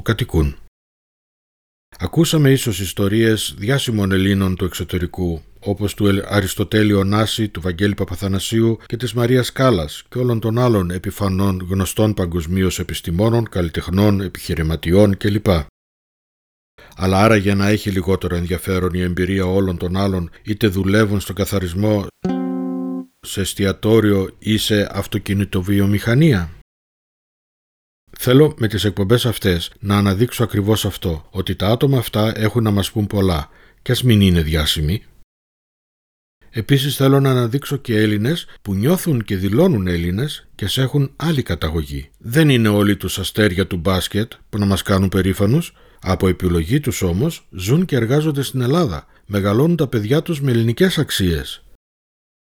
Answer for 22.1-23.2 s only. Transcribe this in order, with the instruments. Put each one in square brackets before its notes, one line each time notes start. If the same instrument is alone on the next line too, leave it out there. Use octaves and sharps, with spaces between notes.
[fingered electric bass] F#3 C4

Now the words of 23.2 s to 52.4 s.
σε εστιατόριο ή σε αυτοκινητοβιομηχανία. Θέλω με τις εκπομπές αυτές να αναδείξω ακριβώς αυτό, ότι τα άτομα αυτά έχουν να μας πούν πολλά, και ας μην είναι διάσημοι. Επίσης θέλω να αναδείξω και Έλληνες που νιώθουν και δηλώνουν Έλληνες και σε έχουν άλλη καταγωγή. Δεν είναι όλοι τους αστέρια του μπάσκετ που να μας κάνουν περήφανους, από επιλογή τους όμως ζουν και εργάζονται στην Ελλάδα, μεγαλώνουν τα παιδιά τους με ελληνικές αξίες.